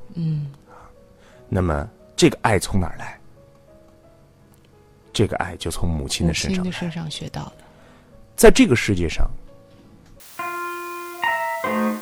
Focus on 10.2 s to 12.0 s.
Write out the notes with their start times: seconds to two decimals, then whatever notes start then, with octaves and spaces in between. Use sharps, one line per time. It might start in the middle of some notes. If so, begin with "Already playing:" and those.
10.39 F4
11.24 E5 A#5
11.64 A3 D#4 F#4 C5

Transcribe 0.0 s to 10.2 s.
嗯那么这个爱从哪儿来？这个爱就从母亲的身上来。亲的身上学到的。在这个世界上，